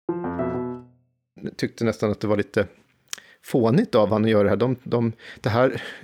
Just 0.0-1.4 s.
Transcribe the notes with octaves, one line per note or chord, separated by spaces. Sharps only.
F3
F2
B2 E5
B2